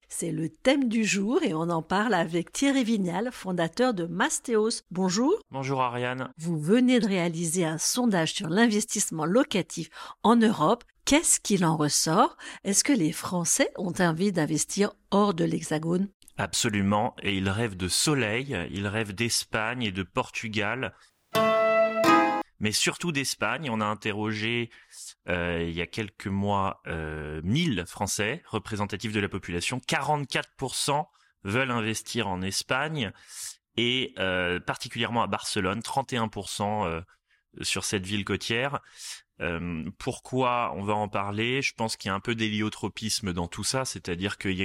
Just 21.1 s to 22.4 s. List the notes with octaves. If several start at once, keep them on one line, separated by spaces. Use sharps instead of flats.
A3 E5
C4 D#4 E4 G#4